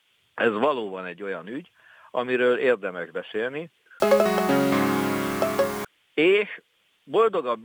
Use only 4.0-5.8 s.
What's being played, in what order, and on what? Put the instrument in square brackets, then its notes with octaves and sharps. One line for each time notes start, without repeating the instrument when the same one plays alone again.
[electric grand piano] G#3 G#4 [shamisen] E5
[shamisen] C#5
E5
[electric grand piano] F#3 F#4
[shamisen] E5
[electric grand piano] C#3 C#4
G#2 G#3
[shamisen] E5
C#5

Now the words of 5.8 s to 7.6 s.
és boldogabb